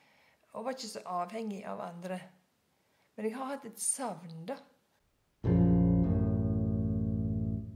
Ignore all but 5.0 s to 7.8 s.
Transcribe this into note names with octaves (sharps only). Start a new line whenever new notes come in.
A#1 F#2 C#3 F3
A1 F#2 A2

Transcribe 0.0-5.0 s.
Og var ikke så avhengig av andre. Men jeg har hatt et savn, da